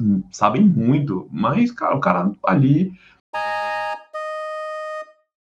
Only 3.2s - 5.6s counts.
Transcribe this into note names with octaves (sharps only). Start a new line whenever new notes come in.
D#5 G#5 A#5
D#5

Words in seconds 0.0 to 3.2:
sabem muito, mas, cara, o cara ali